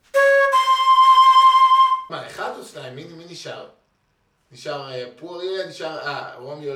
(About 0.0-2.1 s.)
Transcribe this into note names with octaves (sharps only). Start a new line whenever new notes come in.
C#5
C6